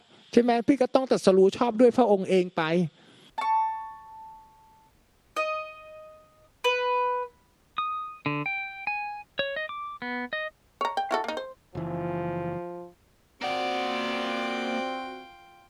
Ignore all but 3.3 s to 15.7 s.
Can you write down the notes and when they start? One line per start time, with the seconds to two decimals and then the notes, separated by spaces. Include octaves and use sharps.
3.38 A5 C#6
5.37 D#5
6.64 B4
7.78 D#6
8.26 D3
8.46 G5
8.87 G#5
9.39 C#5
9.56 D#5
9.69 D6
10.02 B3
10.33 D#5
10.81 C#5 A#5
10.97 G5
11.11 E4 F#4 A4
11.24 A#3 D#4
11.37 C5
11.75 F#1 E3 F3
13.42 A#3 C4 F4 F#4 D5 F#5 G5